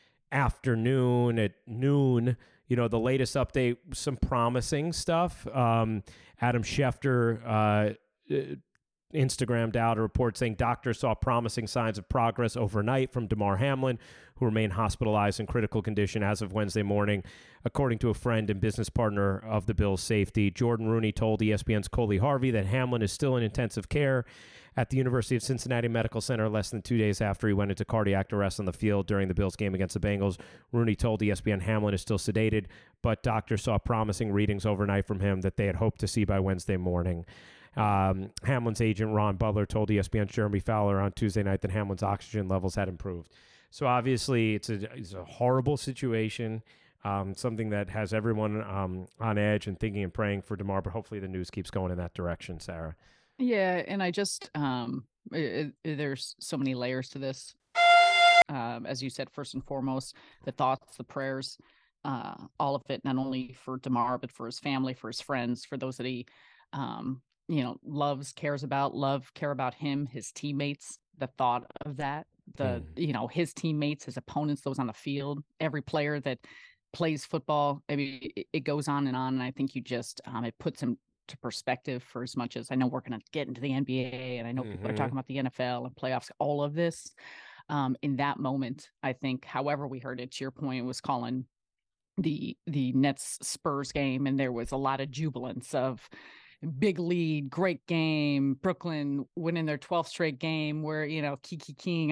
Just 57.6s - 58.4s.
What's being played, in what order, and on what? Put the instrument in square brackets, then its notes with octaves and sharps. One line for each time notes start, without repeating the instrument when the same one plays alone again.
[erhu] F5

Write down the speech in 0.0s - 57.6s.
afternoon at noon. You know, the latest update, some promising stuff. Um, Adam Schefter uh, Instagrammed out a report saying doctors saw promising signs of progress overnight from Damar Hamlin, who remained hospitalized in critical condition as of Wednesday morning, according to a friend and business partner of the Bills' safety. Jordan Rooney told ESPN's Coley Harvey that Hamlin is still in intensive care at the University of Cincinnati Medical Center less than two days after he went into cardiac arrest on the field during the Bills game against the Bengals. Rooney told ESPN Hamlin is still sedated, but doctors saw promising readings overnight from him that they had hoped to see by Wednesday morning. Um, Hamlin's agent Ron Butler told ESPN's Jeremy Fowler on Tuesday night that Hamlin's oxygen levels had improved. So obviously, it's a it's a horrible situation, um, something that has everyone um, on edge and thinking and praying for Damar. But hopefully, the news keeps going in that direction, Sarah. Yeah, and I just um it, it- there's so many layers to this.